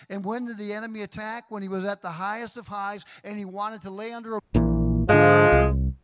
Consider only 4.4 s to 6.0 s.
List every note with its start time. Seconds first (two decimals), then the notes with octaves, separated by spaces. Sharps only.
4.54 A#1 A#2 E3
5.09 G#2 D3 F3 G#3
5.52 C2